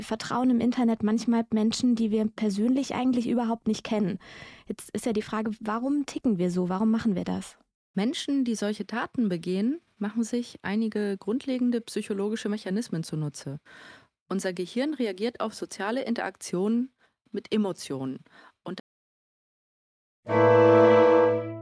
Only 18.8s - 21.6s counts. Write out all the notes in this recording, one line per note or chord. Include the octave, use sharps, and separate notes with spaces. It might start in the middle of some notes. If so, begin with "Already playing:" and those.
A2 A3 A#3 E4 B4 D5